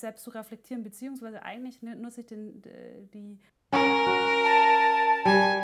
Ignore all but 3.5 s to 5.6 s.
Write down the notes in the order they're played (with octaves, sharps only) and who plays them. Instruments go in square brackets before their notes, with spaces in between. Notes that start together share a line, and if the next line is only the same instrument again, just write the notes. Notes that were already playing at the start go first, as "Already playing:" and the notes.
[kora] C#4 [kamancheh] A#4
[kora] F#4
[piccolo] A5
[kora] G3 [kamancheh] G#5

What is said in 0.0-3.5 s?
selbst zu reflektieren, beziehungsweise eigentlich nur sich den, die